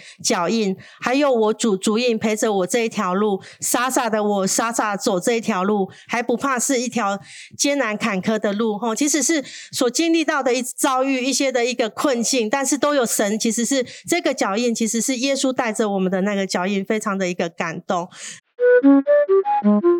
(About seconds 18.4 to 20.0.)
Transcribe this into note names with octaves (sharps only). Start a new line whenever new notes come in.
B4
C#4
D5
G4
G#5
G#3
F4